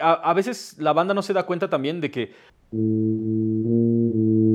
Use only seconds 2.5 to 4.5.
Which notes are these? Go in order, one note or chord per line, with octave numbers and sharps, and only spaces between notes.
A2
A2
A#2
A2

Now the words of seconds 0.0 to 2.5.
A, a veces la banda no se da cuenta también de que